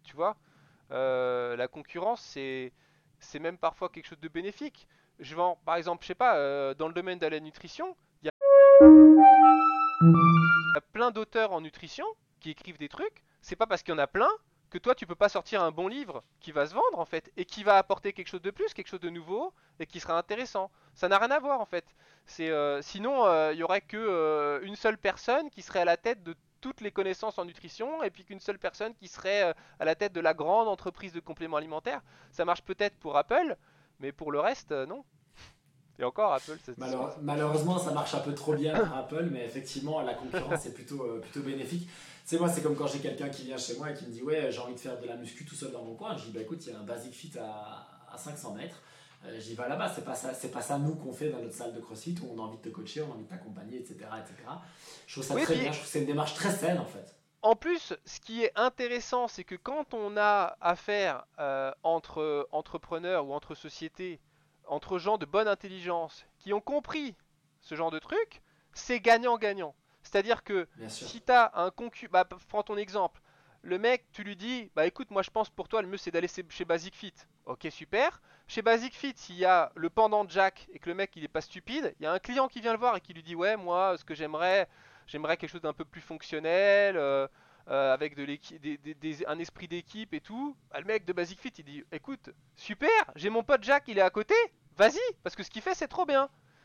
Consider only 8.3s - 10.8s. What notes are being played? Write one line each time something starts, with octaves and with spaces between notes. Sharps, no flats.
C#5
D#4
G5
E6
E3
D6
F6